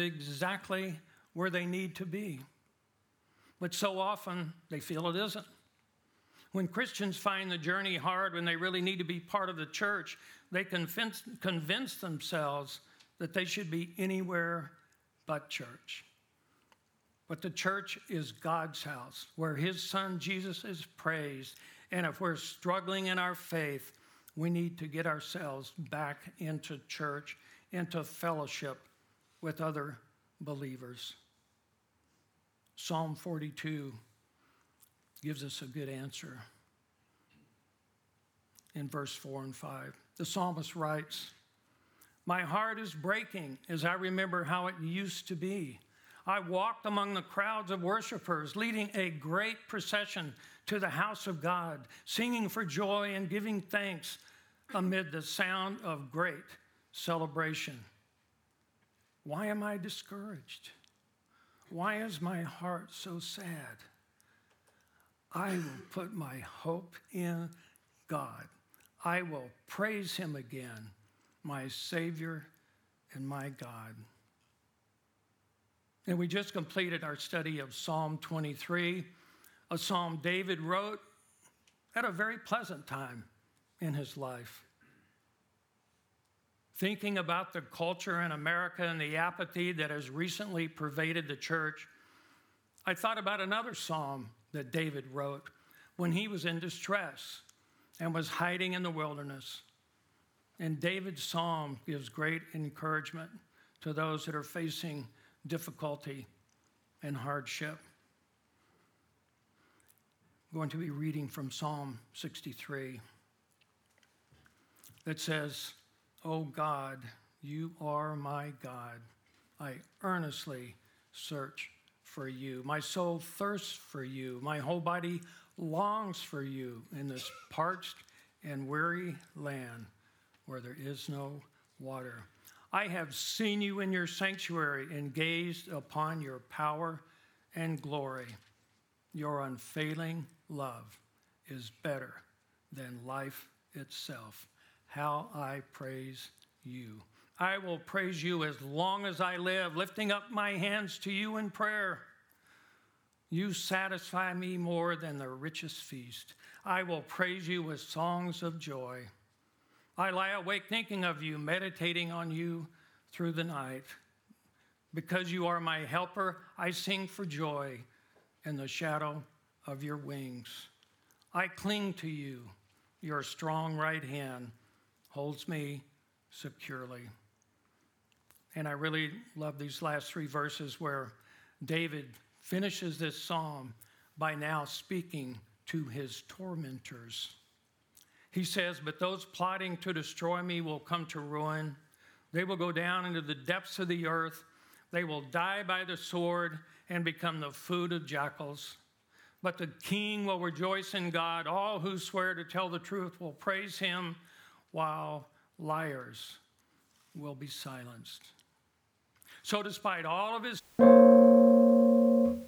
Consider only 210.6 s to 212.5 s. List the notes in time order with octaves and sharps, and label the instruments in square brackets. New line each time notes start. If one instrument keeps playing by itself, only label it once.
[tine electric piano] A#3 C5 C#5